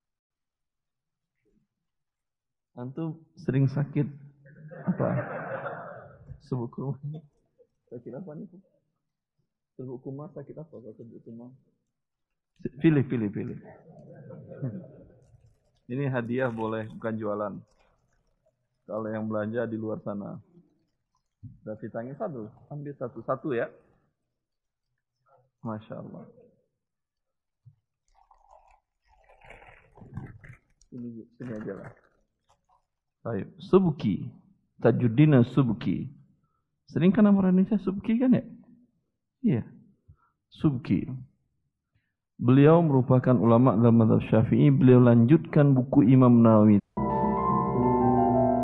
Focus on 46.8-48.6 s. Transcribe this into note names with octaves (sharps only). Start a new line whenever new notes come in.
C2 B5
A5
C2 B5
C6
C2 B5
B2
A5
B2 G5
F5
B2
E5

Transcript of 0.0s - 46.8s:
Antum sering sakit apa? Sebut kumah. Sakit apa nih? Sebut kumah sakit apa? Kalau sebut kumah. Pilih, pilih, pilih. Ini hadiah boleh, bukan jualan. Kalau yang belanja di luar sana. Sudah vitamin satu, ambil satu-satu ya. Masya Allah. Ini sini aja lah. Baik, Subki. Tajuddin Subki. Sering kan orang Indonesia Subki kan ya? Iya. Subki. Beliau merupakan ulama dalam madhab syafi'i. Beliau lanjutkan buku Imam Nawawi